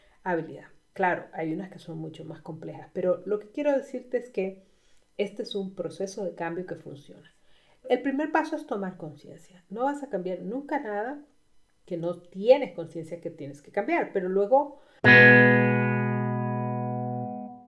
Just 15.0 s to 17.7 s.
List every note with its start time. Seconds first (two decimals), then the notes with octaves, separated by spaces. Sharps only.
15.04 B2 G#3 B3